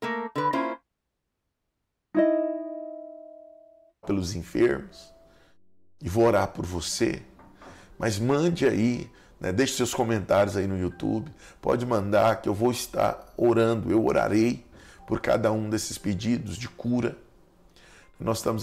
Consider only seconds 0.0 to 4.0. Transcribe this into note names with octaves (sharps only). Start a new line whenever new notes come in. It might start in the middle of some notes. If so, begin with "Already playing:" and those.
A3 A#3 A#4
D3 B4
A#3 C#4 E4 F4 C5
D#4 E4 D#5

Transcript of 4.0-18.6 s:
pelos enfermos e vou orar por você. Mas mande aí, né, deixe seus comentários aí no YouTube. Pode mandar que eu vou estar orando, eu orarei por cada um desses pedidos de cura. Nós estamos